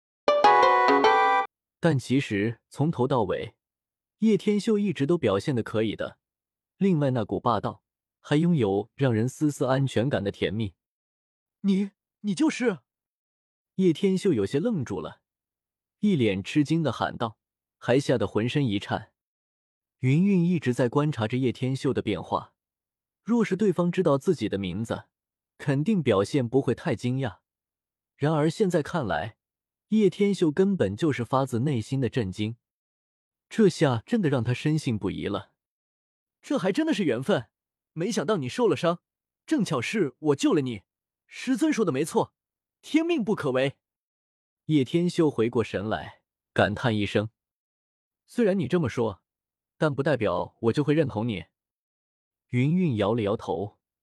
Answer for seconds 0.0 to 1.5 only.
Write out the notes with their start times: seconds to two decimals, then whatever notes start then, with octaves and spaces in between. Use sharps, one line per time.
0.28 D5
0.44 F#4 G#4 B4
0.63 C5
0.88 C#3
1.04 A4 B4 G5 D6